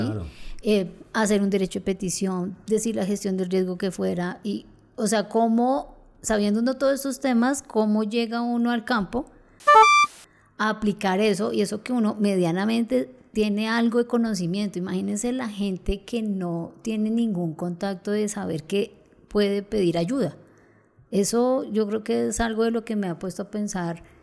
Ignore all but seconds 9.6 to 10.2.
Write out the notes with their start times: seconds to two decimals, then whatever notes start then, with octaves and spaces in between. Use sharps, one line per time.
9.68 D5
9.75 A4
9.82 D6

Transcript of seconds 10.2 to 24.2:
a aplicar eso y eso que uno medianamente tiene algo de conocimiento. Imagínense la gente que no tiene ningún contacto de saber que puede pedir ayuda. Eso yo creo que es algo de lo que me ha puesto a pensar